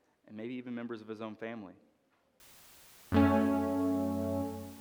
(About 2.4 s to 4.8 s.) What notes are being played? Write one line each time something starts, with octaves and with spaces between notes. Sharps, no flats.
F#2 A3 C#4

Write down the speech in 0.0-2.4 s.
and maybe even members of his own family.